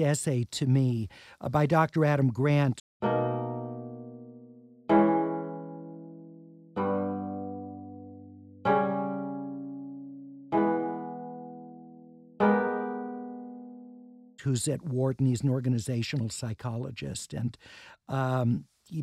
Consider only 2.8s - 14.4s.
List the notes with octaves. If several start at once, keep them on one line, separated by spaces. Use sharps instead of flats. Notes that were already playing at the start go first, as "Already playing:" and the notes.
B2 A#3 D#4 A#4
E3 G#3 C#4
G2 G3 B3
C#3 G3 C#4
E3 G#3 B3
G#3 B3 G4 A#4